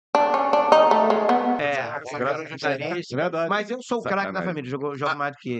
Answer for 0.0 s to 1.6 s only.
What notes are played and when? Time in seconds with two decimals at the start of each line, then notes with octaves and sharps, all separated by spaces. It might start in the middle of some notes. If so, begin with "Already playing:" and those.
0.15 D4
0.34 C#4
0.53 D4
0.72 D#4
0.91 A3
1.10 G#3
1.29 B3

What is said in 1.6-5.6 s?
É, Graças a jornalista. Verdade. Mas eu sou o craque da família, jogo, jogo mais do que ele.